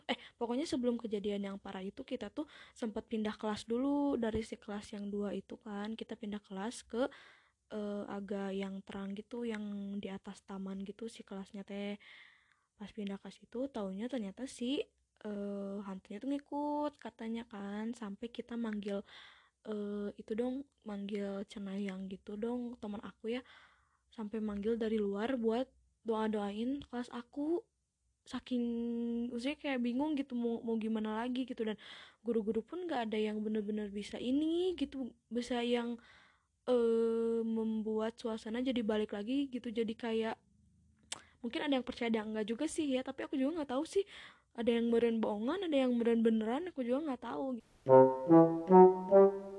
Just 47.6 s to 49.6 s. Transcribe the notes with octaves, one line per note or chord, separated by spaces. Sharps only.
C3
E3
F#3
G3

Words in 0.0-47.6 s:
eh pokoknya sebelum kejadian yang parah itu kita tuh sempat pindah kelas dulu dari si kelas yang dua itu kan. Kita pindah kelas ke uh, agak yang terang gitu yang di atas taman gitu si kelasnya teh. Pas pindah ke situ taunya ternyata si uh, hantunya tuh ngikut katanya kan. Sampai kita manggil uh, itu dong manggil cenayang gitu dong teman aku ya sampai manggil dari luar buat doa doain kelas aku. Saking maksudnya kayak bingung gitu mau mau gimana lagi gitu. Dan guru-guru pun nggak ada yang bener-bener bisa ini gitu bisa yang uh, membuat suasana jadi balik lagi gitu. Jadi kayak mungkin ada yang percaya ada yang enggak juga sih ya. Tapi aku juga nggak tahu sih ada yang beren bohongan ada yang beren beneran aku juga nggak tahu